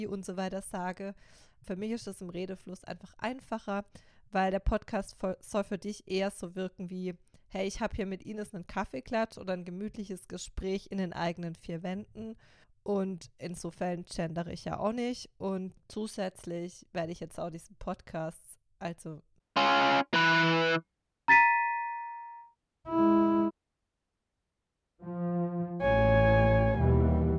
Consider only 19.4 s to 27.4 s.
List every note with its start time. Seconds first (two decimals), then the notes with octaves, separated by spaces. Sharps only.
19.57 C#4 F4
20.14 E3 B4
21.28 A#5 A6 B6 D#7
22.89 G#3 E4
25.02 F3
25.81 A1 C#5 G#5
26.78 D#2 B2 E3 G3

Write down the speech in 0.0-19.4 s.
und so weiter sage. Für mich ist es im Redefluss einfach einfacher, weil der Podcast soll für dich eher so wirken wie, hey, ich habe hier mit Ines einen Kaffeeklatsch oder ein gemütliches Gespräch in den eigenen vier Wänden. Und insofern gendere ich ja auch nicht. Und zusätzlich werde ich jetzt auch diesen Podcast also